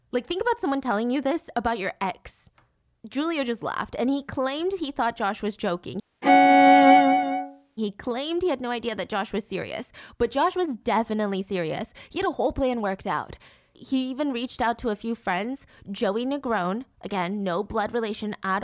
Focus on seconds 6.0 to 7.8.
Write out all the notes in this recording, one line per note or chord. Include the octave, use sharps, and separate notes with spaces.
C#4 F#5